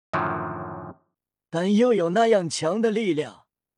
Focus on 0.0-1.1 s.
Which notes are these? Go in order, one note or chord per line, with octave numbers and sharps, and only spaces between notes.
F#2 A2 D3 D#3 F3 F#3